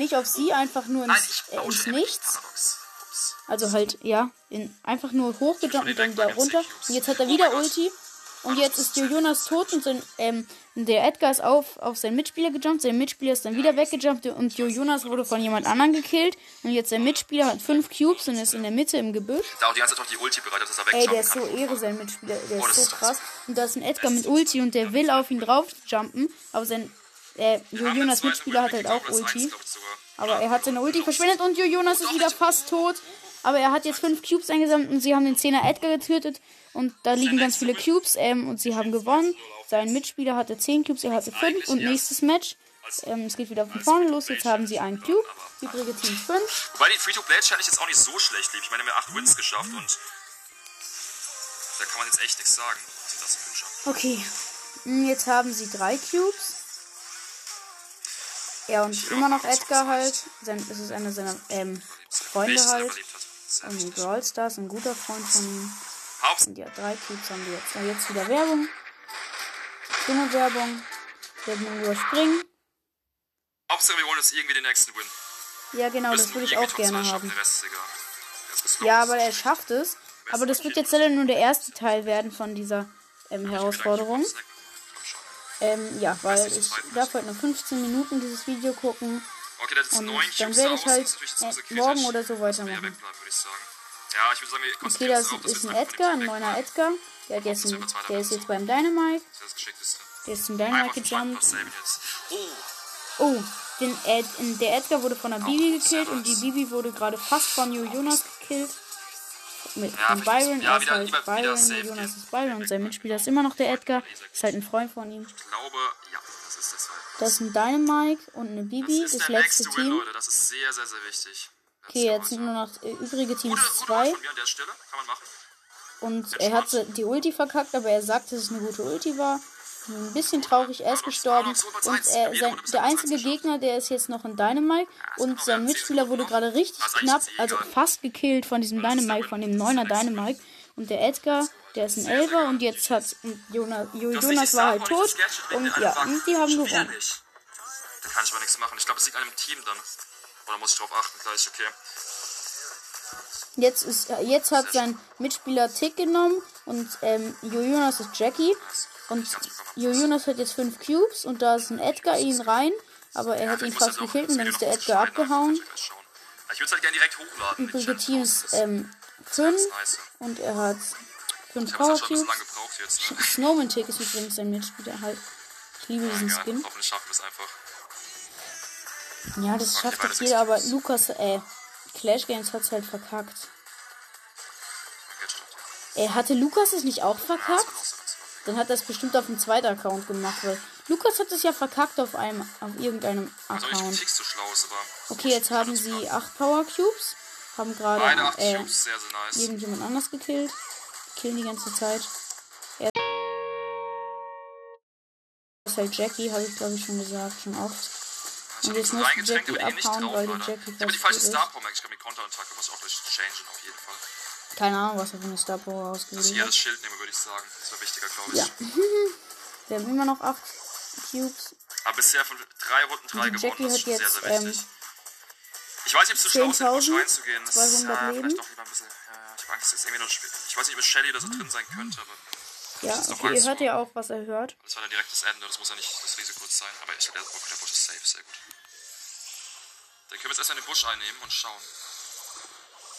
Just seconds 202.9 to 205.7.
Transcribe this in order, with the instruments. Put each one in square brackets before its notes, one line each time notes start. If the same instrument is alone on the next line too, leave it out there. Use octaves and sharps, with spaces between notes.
[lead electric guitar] A#4 C#5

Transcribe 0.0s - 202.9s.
nicht auf sie, einfach nur ins, äh, ins Nichts. Also halt, ja, in, einfach nur hochgejumpt und dann wieder runter. Und jetzt hat er Oh wieder. Ulti. Und jetzt ist Jonas tot und sein, ähm, der Edgar ist auf, auf seinen Mitspieler gejumpt. Sein Mitspieler ist dann wieder weggejumpt und Jo Jonas wurde von jemand anderem gekillt. Und jetzt sein Mitspieler hat fünf Cubes und ist in der Mitte im Gebüsch. Da auch die ganze Zeit noch die Ulti bereit, dass er Ey, der ist so. Ehre, sein Mitspieler. Der Oh, ist so krass. Und da ist ein Edgar mit Ulti und der will auf ihn drauf jumpen. Aber sein, äh, Jo Jonas Mitspieler hat halt auch Ulti. Aber er hat seine Ulti verschwendet und Jo Jonas ist wieder fast tot. Aber er hat jetzt fünf Cubes eingesammelt und sie haben den 10er Edgar getötet. Und da liegen ganz viele Cubes ähm, und sie haben gewonnen. Sein Mitspieler hatte 10 Cubes, er hatte 5. Und nächstes Match, ähm, es geht wieder von vorne los. Jetzt haben sie einen Cube. Übrige Team 5. Wobei die Free-to-Play-Challenge jetzt auch nicht so schlecht lief. Ich meine, wir haben 8 Wins geschafft und da kann man jetzt echt nichts sagen. Das? Okay. Mm, Jetzt haben sie drei Cubes. Er und immer noch Edgar halt. Sein, das ist einer seiner ähm, Freunde halt. Und. Brawl Stars, ein guter Freund von ihm. Und ja, drei Cubes haben wir jetzt. Und jetzt wieder Werbung. Dumme Werbung. Werden wir überspringen. Hauptsache, wir holen uns irgendwie den nächsten Win. Ja, genau, das würde ich auch gerne haben. Rest Ja, aber er schafft es. Aber das wird jetzt leider nur der erste Teil werden von dieser ähm, Herausforderung. Ähm, ja, weil ich darf heute nur 15 Minuten dieses Video gucken. Okay, das ist Und dann werde ich halt jetzt äh, morgen oder so weitermachen. Ja, ich würde sagen, wir Okay, das darauf, ist ein Edgar, ein neuner Edgar. Der, hat jetzt ein, der ist jetzt beim Dynamite. Das ist das. Der ist zum Dynamite gejumpt. Oh, Oh, den Ed, der Edgar wurde von der Bibi gekillt und die Bibi wurde gerade fast von Jo Jonas gekillt. Mit Ja, von Byron. ja, er ist wieder- halt wieder Byron, Jonas ist Byron und sein Mitspieler ist immer noch der Edgar. Ist halt ein Freund von ihm. ich glaube, ja, das ist der zweite. Das ist ein Dynamite und eine Bibi, Das das, ist der letzte nächste Win, Team. Leute. Das ist sehr, sehr, sehr wichtig. Okay, jetzt sind nur noch äh, übrige Teams Gute, gute 2. Wahl von mir an der Stelle. Kann man machen. Und er hat die Ulti verkackt, aber er sagt, dass es eine gute Ulti war. Ein bisschen traurig, er ist gestorben. Und er, sein, der einzige Gegner, der ist jetzt noch in Dynamite. Und sein Mitspieler wurde gerade richtig knapp, also fast gekillt von diesem Dynamite, von dem 9er Dynamite. Und der Edgar, der ist ein Elfer und jetzt hat Jonas, Jonas war halt tot. Und ja, und die haben gewonnen. Da kann ich aber nichts machen. Ich glaube, es liegt an dem Team dann. Oder muss ich drauf achten gleich, okay. Jetzt ist jetzt hat sein Mitspieler Tick genommen und ähm, Jo Jonas ist Jackie und Jo Jonas hat jetzt fünf Cubes und da ist ein Edgar ihn rein, aber er hat ihn fast gekillt das und dann ist der Edgar abgehauen. ich würde es halt gerne direkt hochladen. Übrige Teams ähm, und er hat fünf Ich habe Power Cubes. ne? Snowman Tick ist übrigens sein Mitspieler halt. Ich liebe diesen Skin. hoffentlich schaffen wir es einfach. Ja, das schafft sechs jeder, aber. Lukas, äh, Clash Games hat's halt verkackt. Äh, hatte Lukas es nicht auch verkackt? Dann hat er es bestimmt auf dem zweiten Account gemacht, weil Lukas hat es ja verkackt auf einem, auf irgendeinem Also Account. Okay, jetzt haben sie acht Power Cubes, haben gerade 8 äh, irgendjemand anders gekillt, killen die ganze Zeit. Er